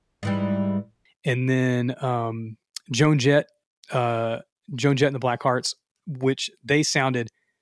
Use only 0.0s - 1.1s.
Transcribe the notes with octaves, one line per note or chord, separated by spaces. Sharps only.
G#2 E3 G3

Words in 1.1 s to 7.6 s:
and then um, Joan Jett, uh, Joan Jett and the Blackhearts which they sounded